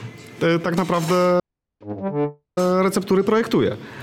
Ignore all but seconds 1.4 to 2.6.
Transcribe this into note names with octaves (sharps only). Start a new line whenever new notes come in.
G#2
G2
G3
D3